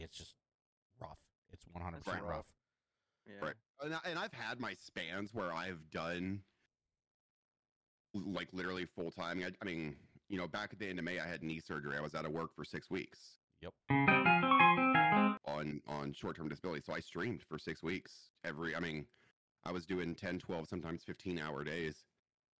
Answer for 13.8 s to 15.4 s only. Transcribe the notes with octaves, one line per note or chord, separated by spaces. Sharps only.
C#3
G3 C4 D#5 G5
F3 F5 G#5
C4
C#6
F3 G#5 C6
C4
D#3 F5 G#5
G#3 C4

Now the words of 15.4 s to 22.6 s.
on on short term disability. So I streamed for six weeks every. I mean, I was doing 10, 12, sometimes 15 hour days.